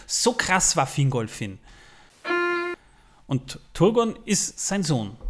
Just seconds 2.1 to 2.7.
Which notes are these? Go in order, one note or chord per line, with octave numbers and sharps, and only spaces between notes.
F4